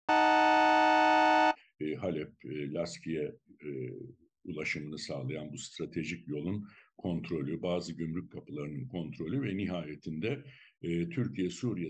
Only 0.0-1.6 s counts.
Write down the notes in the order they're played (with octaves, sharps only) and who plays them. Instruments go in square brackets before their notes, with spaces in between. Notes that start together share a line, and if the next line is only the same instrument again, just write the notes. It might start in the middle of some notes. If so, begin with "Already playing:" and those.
[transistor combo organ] D#4 F#5 A5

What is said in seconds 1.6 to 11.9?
e, Halep, e, Laskiye e, ulaşımını sağlayan bu stratejik yolun kontrolü, bazı gümrük kapılarının kontrolü ve nihayetinde e, Türkiye-Suriye